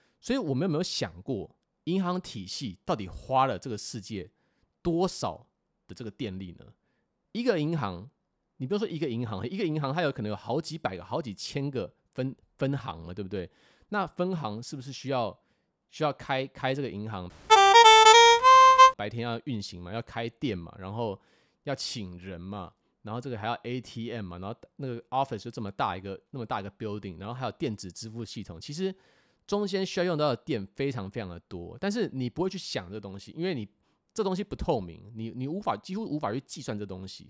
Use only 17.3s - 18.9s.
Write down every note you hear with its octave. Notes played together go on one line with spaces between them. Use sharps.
A4
G4
A#4
A4
A4
A#4
C5
C5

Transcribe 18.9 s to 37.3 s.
白天要运行嘛，要开店嘛，然后 要请人嘛，然后这个还要 ATM 嘛，然后那个 office 就这么大一个那么大一个 building，然后还有电子支付系统，其实。中间需要用到的电非常非常的多，但是你不会去想这东西，因为你这东西不透明，你你无法几乎无法去计算这东西。